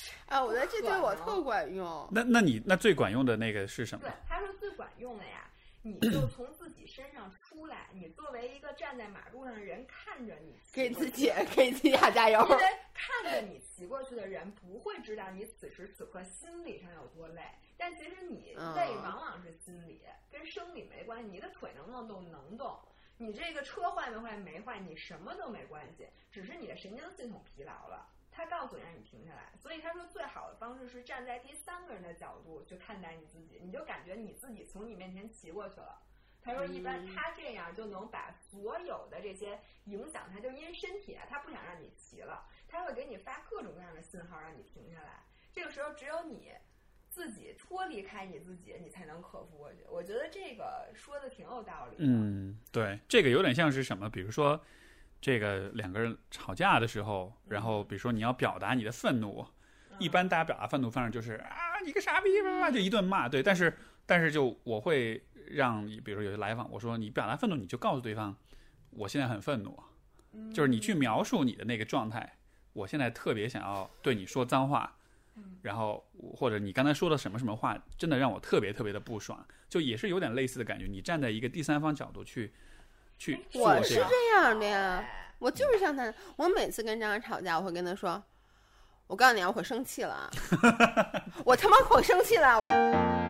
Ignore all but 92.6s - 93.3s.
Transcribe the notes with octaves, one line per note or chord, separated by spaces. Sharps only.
A#3 G5
F2